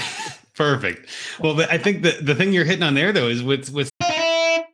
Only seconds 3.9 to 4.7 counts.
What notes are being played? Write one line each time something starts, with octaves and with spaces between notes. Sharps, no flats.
F4
D#4
E4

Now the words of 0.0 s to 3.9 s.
Perfect. Well, but I think the, the thing you're hitting on there though is with with